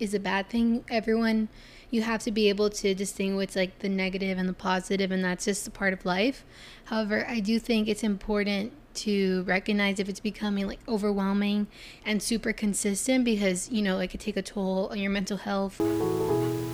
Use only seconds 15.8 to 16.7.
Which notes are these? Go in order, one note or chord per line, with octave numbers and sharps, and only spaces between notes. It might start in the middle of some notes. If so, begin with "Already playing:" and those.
Already playing: A2 E4 G#4
E3 F#4 A4
A4
B2 E4 G#4